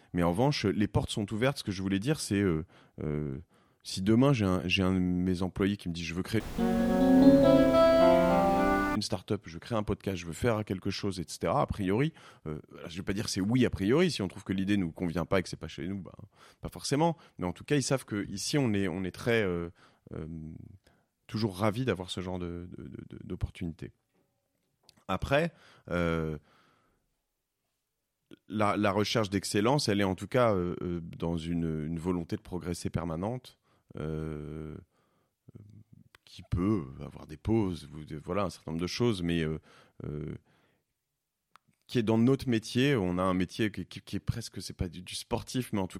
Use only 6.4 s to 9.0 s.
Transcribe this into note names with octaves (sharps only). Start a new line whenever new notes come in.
F#3 A#3
C4
F#3
C4
D3
C#4
C4 E4
E4
F3
G3
D4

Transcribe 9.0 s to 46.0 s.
une start-up, je veux créer un podcast, je veux faire quelque chose, etc. A priori, euh, je vais pas dire c'est oui a priori. Si on trouve que l'idée nous convient pas et que c'est pas chez nous, bah, pas forcément. Mais en tout cas, ils savent que ici on est on est très euh, toujours ravis d'avoir ce genre de, d'opportunité. Après. Euh, la, recherche d'excellence, elle est en tout cas euh, euh, dans une, volonté de progresser permanente, euh, qui peut avoir des pauses, voilà un certain nombre de choses, mais qui est dans notre métier. On a un métier qui, qui, est presque, c'est pas du, sportif, mais en tout